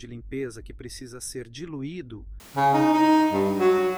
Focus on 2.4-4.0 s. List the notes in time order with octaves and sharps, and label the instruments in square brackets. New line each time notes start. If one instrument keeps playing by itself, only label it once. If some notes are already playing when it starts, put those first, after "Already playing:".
[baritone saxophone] C#3
D#4
D#4
G2
F#3